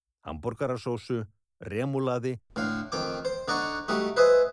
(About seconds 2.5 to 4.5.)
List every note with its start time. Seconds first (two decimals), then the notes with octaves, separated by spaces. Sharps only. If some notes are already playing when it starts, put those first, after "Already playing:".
2.56 A2 D3 F5
2.92 F2 D#3 G5 D6
3.25 C5
3.48 D3 D#4 D5 F#5 A#5 C#6
3.88 G3 A3 D#4 F#4
4.17 B4 C5 D#5 E5 G#5